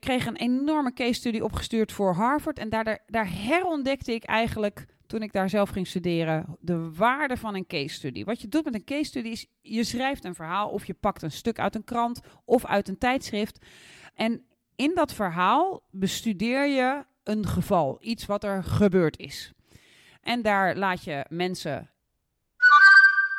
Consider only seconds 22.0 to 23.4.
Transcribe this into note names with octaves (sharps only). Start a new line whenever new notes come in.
F#6
D6
G6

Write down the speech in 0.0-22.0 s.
kreeg een enorme case study opgestuurd voor Harvard. En daar, daar, herontdekte ik eigenlijk, toen ik daar zelf ging studeren, de waarde van een case study. Wat je doet met een case study is, je schrijft een verhaal of je pakt een stuk uit een krant of uit een tijdschrift. En in dat verhaal bestudeer je een geval, iets wat er gebeurd is. En daar laat je mensen